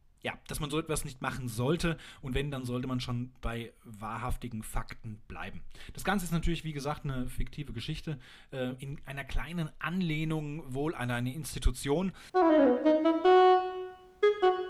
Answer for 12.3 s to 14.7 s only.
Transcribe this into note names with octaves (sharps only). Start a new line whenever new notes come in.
F#4
E4
D#4
C#4
B3
D#4
E4
F#4
G#4
F#4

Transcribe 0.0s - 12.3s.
ja, dass man so etwas nicht machen sollte und wenn, dann sollte man schon bei wahrhaftigen Fakten bleiben. Das Ganze ist natürlich, wie gesagt, eine fiktive Geschichte äh, in einer kleinen Anlehnung wohl an eine Institution,